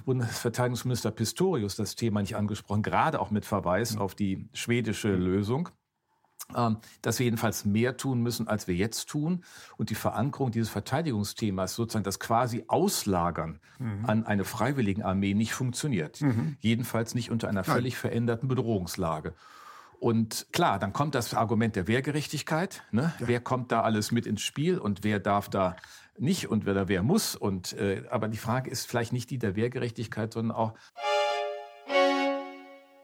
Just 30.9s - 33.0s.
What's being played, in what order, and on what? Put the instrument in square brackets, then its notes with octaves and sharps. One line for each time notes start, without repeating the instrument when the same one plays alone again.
[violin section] G#4 D5 F5 G#5
C#4 F#4 C#5 F#5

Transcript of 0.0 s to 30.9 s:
Bundesverteidigungsminister Pistorius das Thema nicht angesprochen, gerade auch mit Verweis mhm. auf die schwedische mhm. Lösung dass wir jedenfalls mehr tun müssen, als wir jetzt tun. Und die Verankerung dieses Verteidigungsthemas, sozusagen das quasi Auslagern mhm. an eine Freiwilligenarmee nicht funktioniert. Mhm. Jedenfalls nicht unter einer völlig veränderten Bedrohungslage. Und klar, dann kommt das Argument der Wehrgerechtigkeit. Ne? Ja. Wer kommt da alles mit ins Spiel und wer darf da nicht und wer da wer muss. Und äh, aber die Frage ist vielleicht nicht die der Wehrgerechtigkeit, sondern auch,